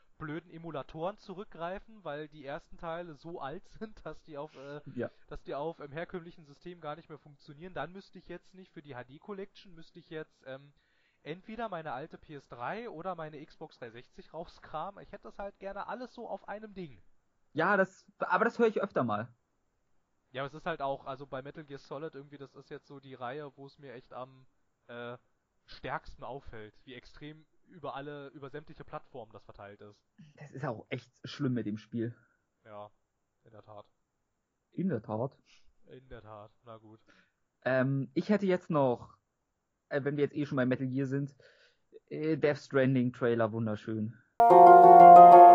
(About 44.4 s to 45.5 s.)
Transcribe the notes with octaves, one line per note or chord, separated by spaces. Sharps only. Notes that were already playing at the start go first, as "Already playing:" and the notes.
Already playing: A#3
F3 F#4
F4
F3 F#4
F3 F5
F3 D#5
F3 C#5